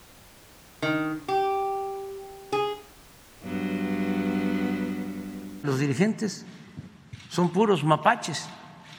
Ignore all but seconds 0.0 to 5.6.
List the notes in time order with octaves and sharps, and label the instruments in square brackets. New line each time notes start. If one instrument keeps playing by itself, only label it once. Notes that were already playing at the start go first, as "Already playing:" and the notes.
[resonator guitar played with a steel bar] D#3
G4
G#4
[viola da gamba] G2 F#3 B3